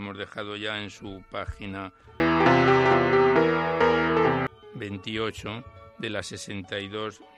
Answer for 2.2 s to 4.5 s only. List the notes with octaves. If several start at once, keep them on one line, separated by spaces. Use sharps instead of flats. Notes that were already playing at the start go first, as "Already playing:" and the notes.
Already playing: E2 E3
G4
C3 F4
G4
G4
E2 F4
G4
E3 A#4
E2 A#4
A#4
A4
C3 G4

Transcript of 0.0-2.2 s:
hemos dejado ya en su página